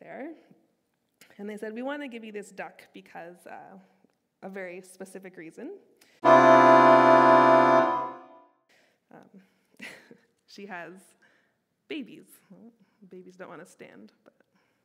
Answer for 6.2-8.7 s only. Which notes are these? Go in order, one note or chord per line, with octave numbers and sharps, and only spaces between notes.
C3 B3 D4 E4 F4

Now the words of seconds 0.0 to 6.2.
there. And they said, We want to give you this duck because uh, a very specific reason.